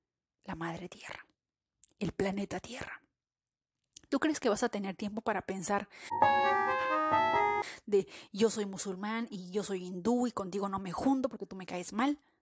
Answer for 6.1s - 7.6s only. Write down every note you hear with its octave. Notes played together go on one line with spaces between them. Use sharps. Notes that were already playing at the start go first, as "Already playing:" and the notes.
Already playing: A5 A#5
C#5 G#5
G4
C5
D#4
E5 A5
G#4 A#5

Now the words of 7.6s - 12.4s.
de yo soy musulmán y yo soy hindú y contigo no me junto porque tú me caes mal?